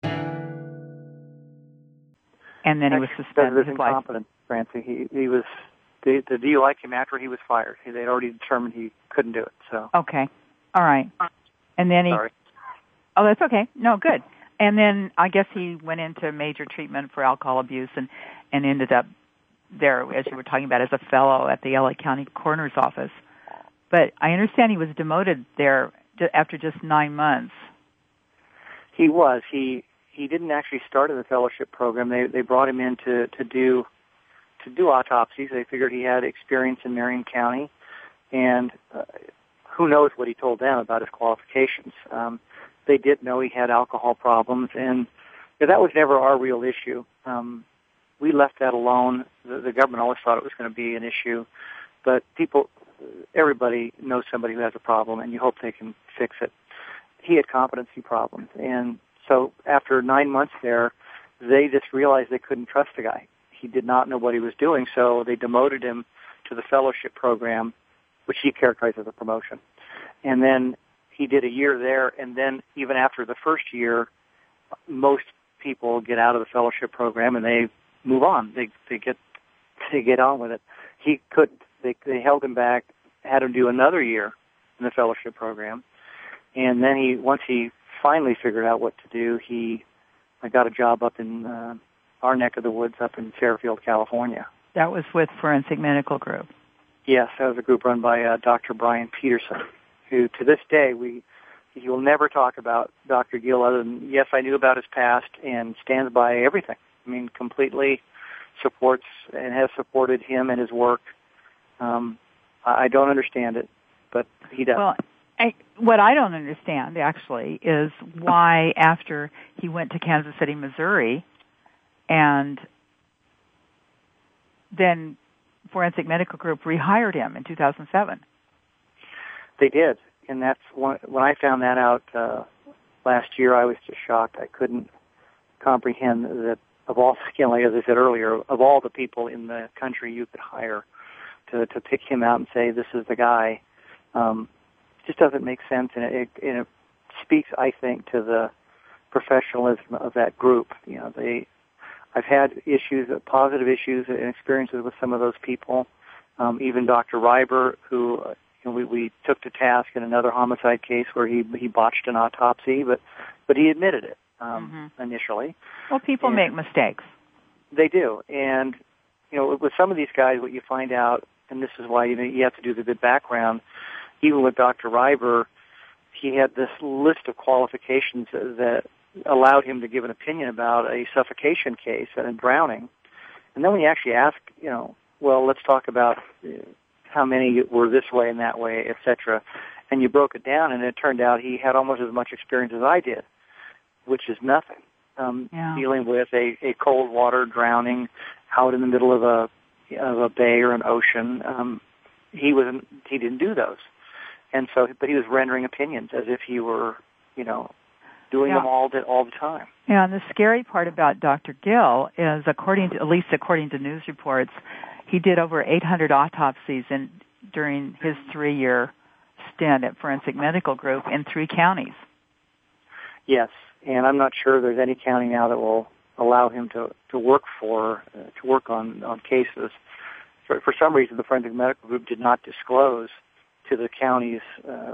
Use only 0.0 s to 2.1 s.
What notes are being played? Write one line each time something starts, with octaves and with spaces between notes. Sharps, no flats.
D3 E3 A#3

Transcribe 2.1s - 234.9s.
and then he was suspended. His incompetent, Francie. He he was the the DUI came after he was fired. They'd already determined he couldn't do it. So okay, all right, and then he. Sorry. Oh, that's okay. No, good. And then I guess he went into major treatment for alcohol abuse and and ended up there, as you were talking about, as a fellow at the LA County Coroner's Office. But I understand he was demoted there after just nine months. He was. He he didn't actually start in the fellowship program. They they brought him in to to do to do autopsies. They figured he had experience in Marion County, and uh, who knows what he told them about his qualifications. Um, they did know he had alcohol problems, and you know, that was never our real issue. Um, we left that alone. The, the government always thought it was going to be an issue, but people, everybody knows somebody who has a problem, and you hope they can fix it. He had competency problems, and so after nine months there, they just realized they couldn't trust the guy. He did not know what he was doing, so they demoted him to the fellowship program, which he characterized as a promotion. And then he did a year there, and then even after the first year, most people get out of the fellowship program and they move on. They they get they get on with it. He could they they held him back, had him do another year in the fellowship program, and then he once he finally figured out what to do, he I got a job up in uh, our neck of the woods up in Fairfield, California. That was with Forensic Medical Group. Yes, that was a group run by uh, Dr. Brian Peterson, who to this day we he will never talk about Dr. Gill other than yes, I knew about his past and stands by everything. I mean, completely supports and has supported him and his work. Um, I don't understand it, but he does. Well, I, what I don't understand actually is why after he went to Kansas City, Missouri, and then Forensic Medical Group rehired him in 2007. They did, and that's when, when I found that out uh, last year. I was just shocked. I couldn't comprehend that of all, again, like as I said earlier, of all the people in the country you could hire to to pick him out and say this is the guy, um, just doesn't make sense, and it, and it speaks, I think, to the professionalism of that group. You know, they, I've had issues, positive issues, and experiences with some of those people. Um, even Dr. Reiber, who uh, you know, we, we took to task in another homicide case where he he botched an autopsy, but but he admitted it um, mm-hmm. initially. Well, people and make mistakes. They do, and you know, with some of these guys, what you find out, and this is why you know you have to do the good background. Even with Dr. Reiber, he had this list of qualifications that allowed him to give an opinion about a suffocation case and a drowning. And then when you actually ask, you know, well, let's talk about uh, how many were this way and that way, etc. And you broke it down, and it turned out he had almost as much experience as I did which is nothing. Um, yeah. Dealing with a, a cold water drowning out in the middle of a of a bay or an ocean, um, he wasn't. he didn't do those, and so but he was rendering opinions as if he were you know doing yeah. them all the, all the time. Yeah, and the scary part about Dr. Gill is, according to at least according to news reports, he did over 800 autopsies in during his three-year stint at Forensic Medical Group in three counties. Yes, and I'm not sure there's any county now that will allow him to to work for uh, to work on on cases. For, for some reason, the forensic medical group did not disclose to the counties uh,